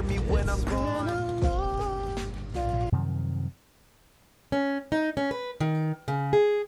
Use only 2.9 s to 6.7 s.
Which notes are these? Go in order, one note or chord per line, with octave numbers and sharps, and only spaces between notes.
F#2 C3 D#3 F3
C#4
D#4
C#4
B4
D#3
C#3
G#4